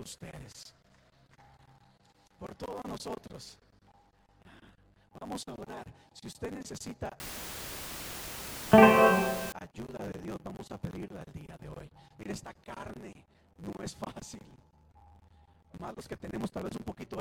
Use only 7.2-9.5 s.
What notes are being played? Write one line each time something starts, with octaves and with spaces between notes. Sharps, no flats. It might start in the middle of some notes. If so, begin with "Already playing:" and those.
F#3 A3 G4 C5